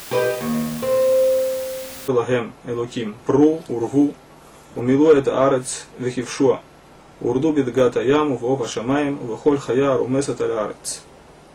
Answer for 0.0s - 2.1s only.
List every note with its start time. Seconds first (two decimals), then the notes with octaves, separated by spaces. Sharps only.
0.11 G4 B4 D#5
0.41 D#2
0.82 C4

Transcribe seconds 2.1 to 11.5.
Лагем Элоким, Пру, Урву, Умилу это арец вехившуа, Урду бедгата яму, Вова шамаем, Вахоль хаяр, умесат арец.